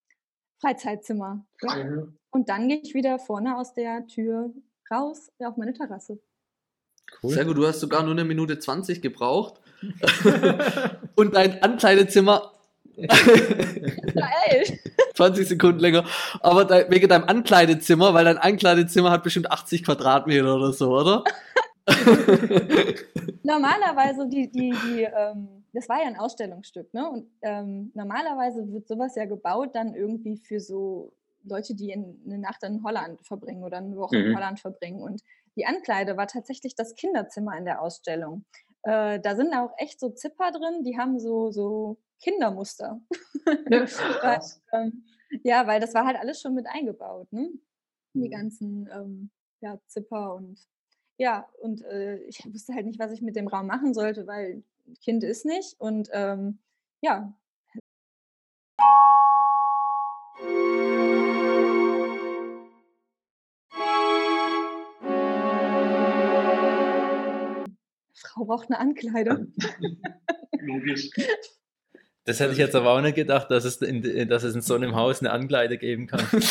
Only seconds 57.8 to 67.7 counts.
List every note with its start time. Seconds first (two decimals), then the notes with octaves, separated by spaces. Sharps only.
58.79 G#5 A#5 C#6
60.39 A#3 F4 G4 C5 A#5 C#6
63.77 E4 G#4 C#6
65.03 G#3 A3 C#4 F#4 G4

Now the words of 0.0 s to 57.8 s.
Freizeitzimmer. Ja? Mhm. Und dann gehe ich wieder vorne aus der Tür raus auf meine Terrasse. Cool. Sehr gut, du hast sogar nur eine Minute 20 gebraucht. und dein Ankleidezimmer. Geil. 20 Sekunden länger. Aber de wegen deinem Ankleidezimmer, weil dein Ankleidezimmer hat bestimmt 80 Quadratmeter oder so, oder? Normalerweise die, die, die ähm, das war ja ein Ausstellungsstück, ne? Und ähm, normalerweise wird sowas ja gebaut dann irgendwie für so Leute, die in, eine Nacht in Holland verbringen oder eine Woche mhm. in Holland verbringen. Und die Ankleide war tatsächlich das Kinderzimmer in der Ausstellung. Äh, da sind auch echt so Zipper drin, die haben so, so Kindermuster. Ja, weil, ähm, ja, weil das war halt alles schon mit eingebaut, ne? Die mhm. ganzen ähm, ja, Zipper und ja, und äh, ich wusste halt nicht, was ich mit dem Raum machen sollte, weil Kind ist nicht. Und ähm, ja,